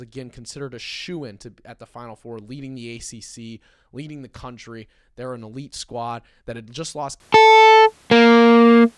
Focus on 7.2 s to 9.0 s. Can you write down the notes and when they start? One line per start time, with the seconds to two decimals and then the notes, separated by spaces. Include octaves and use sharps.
7.34 A4
8.11 A#3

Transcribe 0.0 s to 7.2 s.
again considered a shoe in at the Final Four, leading the ACC, leading the country. They're an elite squad that had just lost